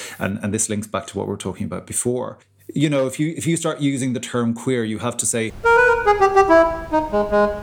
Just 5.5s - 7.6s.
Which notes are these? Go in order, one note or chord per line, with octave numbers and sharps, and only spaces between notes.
A#4
B4
A#4
G#4
G4
G4
E4
D#4
G#3
G#3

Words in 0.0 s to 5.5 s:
and, and this links back to what we were talking about before. You know, if you if you start using the term queer, you have to say